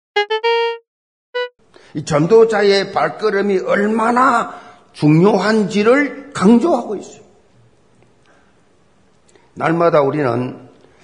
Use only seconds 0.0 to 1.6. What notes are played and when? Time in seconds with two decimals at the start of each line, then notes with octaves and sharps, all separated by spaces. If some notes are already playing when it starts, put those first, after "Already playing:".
0.16 G#4
0.31 A4
0.44 A#4
1.35 B4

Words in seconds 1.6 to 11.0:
이 전도자의 발걸음이 얼마나 중요한지를 강조하고 있어요. 날마다 우리는